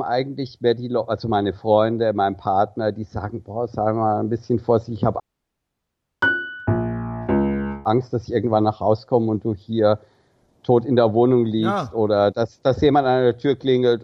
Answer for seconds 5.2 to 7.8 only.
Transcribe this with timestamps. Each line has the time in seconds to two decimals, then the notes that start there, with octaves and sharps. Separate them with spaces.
6.22 F#6
6.67 A#1
7.29 C#2